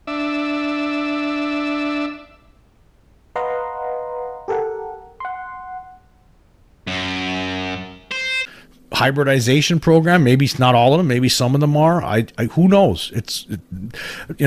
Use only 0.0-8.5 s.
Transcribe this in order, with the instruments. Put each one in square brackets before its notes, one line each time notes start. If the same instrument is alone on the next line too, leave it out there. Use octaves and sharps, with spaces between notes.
[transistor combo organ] D4 E5
[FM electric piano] B4 D#5 F5 F#5 A#5 C6
G4 A4 A#4 F#5
F#5 C6
[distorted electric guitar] F#2
C5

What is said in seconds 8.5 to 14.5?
hybridization program maybe it's not all of them maybe some of them are i, I who knows it's you